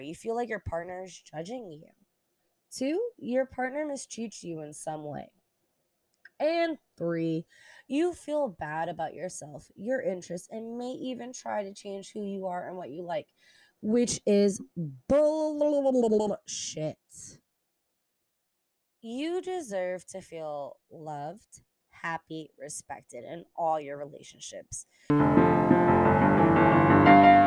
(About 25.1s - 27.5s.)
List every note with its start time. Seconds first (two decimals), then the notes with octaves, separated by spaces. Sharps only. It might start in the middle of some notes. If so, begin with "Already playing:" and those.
Already playing: D3
25.19 F1
25.37 F3
25.53 F1
25.71 F3
25.88 F1
26.05 G1
26.21 G2
26.38 E3
26.56 G1
26.72 G1
26.90 G2
27.06 G2 F5
27.23 F5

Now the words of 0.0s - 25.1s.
You feel like your partner is judging you. Two your partner mistreats you in some way And three, you feel bad about yourself, your interests, and may even try to change who you are and what you like, which is bullshit. You deserve to feel loved, happy, respected in all your relationships.